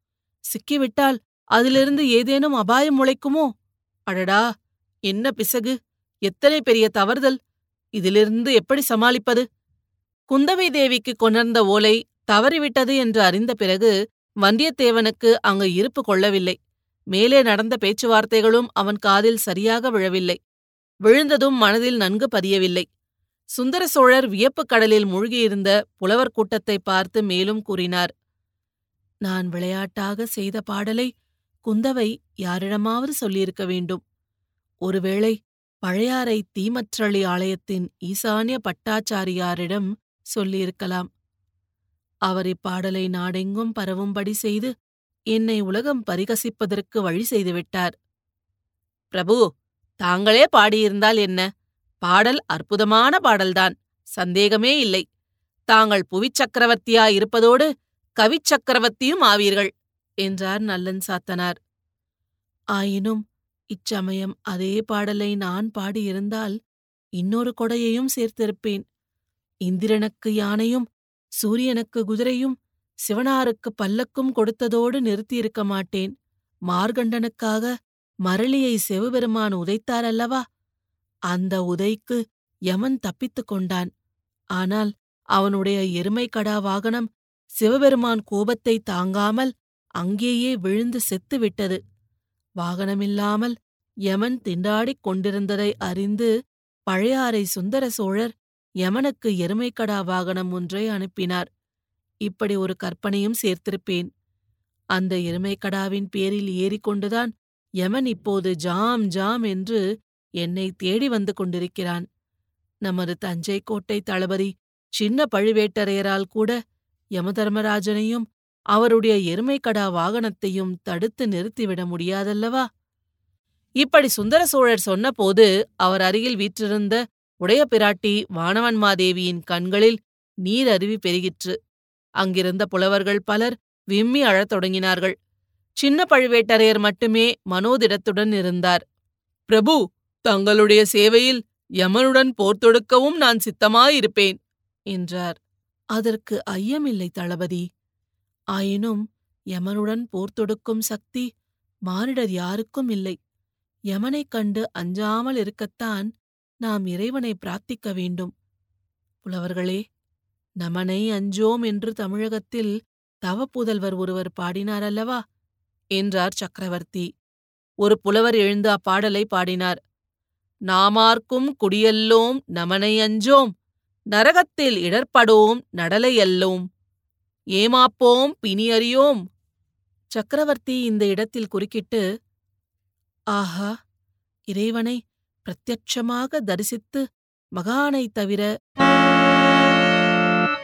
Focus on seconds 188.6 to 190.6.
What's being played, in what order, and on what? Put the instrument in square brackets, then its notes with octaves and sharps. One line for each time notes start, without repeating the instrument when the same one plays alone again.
[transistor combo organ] F3 A3 F5 [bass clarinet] C#4 [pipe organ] D4 E6 [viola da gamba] C#5 D#5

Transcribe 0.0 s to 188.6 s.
சிக்கிவிட்டால் அதிலிருந்து ஏதேனும் அபாயம் முளைக்குமோ? அடடா! என்ன பிசகு! எத்தனை பெரிய தவறுதல்! இதிலிருந்து எப்படி சமாளிப்பது? குந்தவை தேவிக்கு கொணர்ந்த ஓலை தவறிவிட்டது என்று அறிந்த பிறகு வந்தியத்தேவனுக்கு அங்கு இருப்பு கொள்ளவில்லை. மேலே நடந்த பேச்சுவார்த்தைகளும் அவன் காதில் சரியாக விழவில்லை. விழுந்ததும் மனதில் நன்கு பதியவில்லை. சுந்தர சோழர் வியப்புக் கடலில் மூழ்கியிருந்த புலவர் கூட்டத்தை பார்த்து மேலும் கூறினார் நான் விளையாட்டாக செய்த பாடலை குந்தவை யாரிடமாவது சொல்லியிருக்க வேண்டும். ஒருவேளை பழையாறை தீமற்றளி ஆலயத்தின் ஈசானிய பட்டாச்சாரியாரிடம் சொல்லியிருக்கலாம். அவர் இப்பாடலை நாடெங்கும் பரவும்படி செய்து என்னை உலகம் பரிகசிப்பதற்கு வழி செய்துவிட்டார். பிரபு தாங்களே பாடியிருந்தால் என்ன? பாடல் அற்புதமான பாடல்தான். சந்தேகமே இல்லை. தாங்கள் புவிச்சக்கரவர்த்தியாயிருப்பதோடு கவிச்சக்கரவர்த்தியும் ஆவீர்கள் என்றார் நல்லன் சாத்தனார். ஆயினும் இச்சமயம் அதே பாடலை நான் பாடியிருந்தால் இன்னொரு கொடையையும் சேர்த்திருப்பேன். இந்திரனுக்கு யானையும் சூரியனுக்கு குதிரையும் சிவனாருக்கு பல்லக்கும் கொடுத்ததோடு நிறுத்தியிருக்க மாட்டேன். மார்கண்டனுக்காக மரளியை செவபெருமான் உதைத்தார் அல்லவா? அந்த உதைக்கு யமன் தப்பித்துக் கொண்டான். ஆனால் அவனுடைய எருமைக்கடா வாகனம் சிவபெருமான் கோபத்தை தாங்காமல் அங்கேயே விழுந்து செத்துவிட்டது. வாகனமில்லாமல் யமன் திண்டாடிக் கொண்டிருந்ததை அறிந்து பழையாறை சுந்தர சோழர் யமனுக்கு எருமைக்கடா வாகனம் ஒன்றை அனுப்பினார். இப்படி ஒரு கற்பனையும் சேர்த்திருப்பேன். அந்த எருமைக்கடாவின் பேரில் ஏறிக்கொண்டுதான் யமன் இப்போது ஜாம் ஜாம் என்று என்னை தேடி வந்து கொண்டிருக்கிறான். நமது தஞ்சை கோட்டை தளபதி சின்ன பழுவேட்டரையரால் கூட யமதர்மராஜனையும் அவருடைய எருமைக்கடா வாகனத்தையும் தடுத்து நிறுத்திவிட முடியாதல்லவா? இப்படி சுந்தர சோழர் சொன்னபோது அவர் அருகில் வீற்றிருந்த உடைய பிராட்டி வானவன்மாதேவியின் கண்களில் நீர் அருவி பெருகிற்று. அங்கிருந்த புலவர்கள் பலர் விம்மி அழத் தொடங்கினார்கள். சின்ன பழுவேட்டரையர் மட்டுமே மனோதிடத்துடன் இருந்தார். பிரபு தங்களுடைய சேவையில் யமனுடன் போர் தொடுக்கவும் நான் சித்தமாயிருப்பேன் என்றார். அதற்கு ஐயமில்லை தளபதி. ஆயினும் யமனுடன் போர் தொடுக்கும் சக்தி மானிடர் யாருக்கும் இல்லை. யமனைக் கண்டு அஞ்சாமல் இருக்கத்தான் நாம் இறைவனை பிரார்த்திக்க வேண்டும். புலவர்களே நமனை அஞ்சோம் என்று தமிழகத்தில் தவப்புதல்வர் ஒருவர் பாடினார் அல்லவா என்றார் சக்கரவர்த்தி. ஒரு புலவர் எழுந்து அப்பாடலை பாடினார். நாமார்க்கும் குடியல்லோம் நமனை அஞ்சோம் நரகத்தில் இடர்படோம் நடலையல்லோம். ஏமாப்போம் பிணியறியோம். சக்கரவர்த்தி இந்த இடத்தில் குறுக்கிட்டு ஆஹா இறைவனை பிரத்யட்சமாக தரிசித்து மகானைத் தவிர